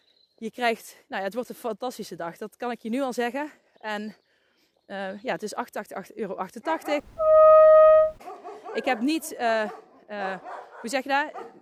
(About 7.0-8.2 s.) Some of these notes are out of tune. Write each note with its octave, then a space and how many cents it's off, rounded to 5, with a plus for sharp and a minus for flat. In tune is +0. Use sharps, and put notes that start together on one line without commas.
D#5 +10